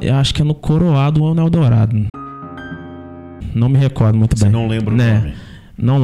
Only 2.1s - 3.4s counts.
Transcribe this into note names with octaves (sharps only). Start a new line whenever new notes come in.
C#3 D#6
F2
G6
F2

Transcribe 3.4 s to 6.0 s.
Não me recordo muito Você bem. não lembra né? o nome?